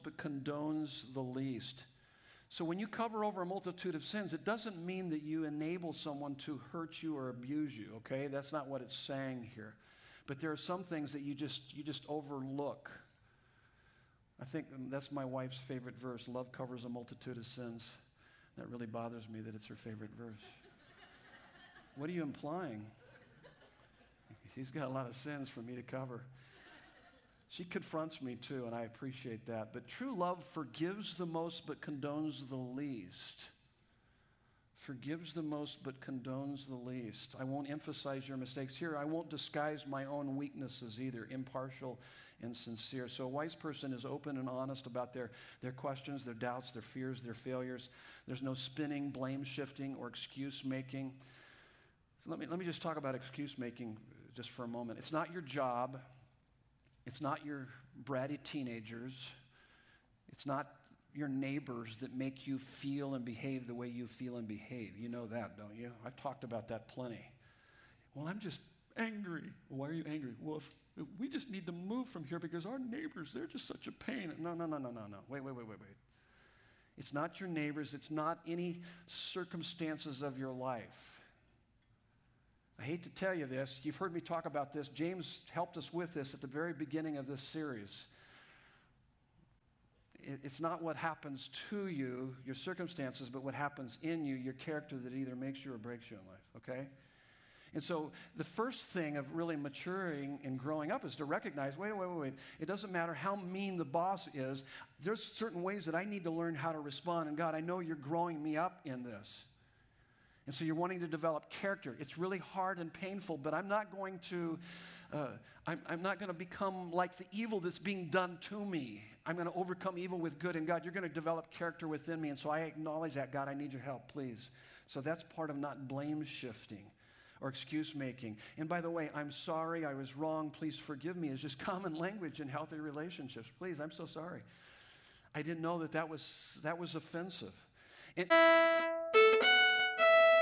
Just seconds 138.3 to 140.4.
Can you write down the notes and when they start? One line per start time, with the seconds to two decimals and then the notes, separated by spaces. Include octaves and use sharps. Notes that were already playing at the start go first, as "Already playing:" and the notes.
Already playing: E4
139.14 A4
139.42 F#5
139.98 E5